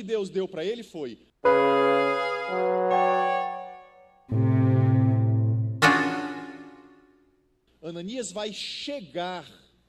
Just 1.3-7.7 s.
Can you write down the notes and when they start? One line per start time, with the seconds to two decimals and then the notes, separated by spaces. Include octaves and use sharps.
1.45 C#3 G#4 B4 F5
2.50 F#3
2.91 C#5 D5 F#5 G5
4.32 A2 C3
5.82 C#4 D4 F4 F#4 G#4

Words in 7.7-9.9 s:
Ananias vai chegar